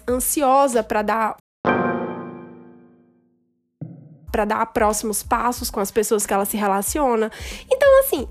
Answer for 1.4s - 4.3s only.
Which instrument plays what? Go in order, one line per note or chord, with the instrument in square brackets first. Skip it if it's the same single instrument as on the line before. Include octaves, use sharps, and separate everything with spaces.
[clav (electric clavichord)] G1 A#2 F3 F#3 G5